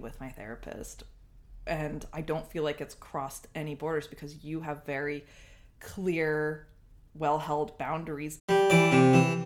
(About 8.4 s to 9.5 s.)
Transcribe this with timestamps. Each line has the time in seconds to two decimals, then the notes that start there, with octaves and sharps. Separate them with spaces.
8.49 G3
8.70 E3 D5
8.92 C3
9.13 E3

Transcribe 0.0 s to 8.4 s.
with my therapist. And I don't feel like it's crossed any borders because you have very clear, well held boundaries